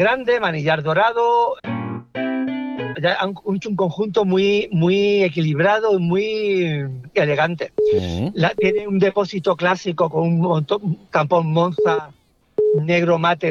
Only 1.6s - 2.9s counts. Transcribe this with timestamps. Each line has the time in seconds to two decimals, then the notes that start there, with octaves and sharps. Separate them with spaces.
1.64 G2 A#2 C#4
2.15 C4 E4 G4
2.47 D4
2.77 B2 G#4 B4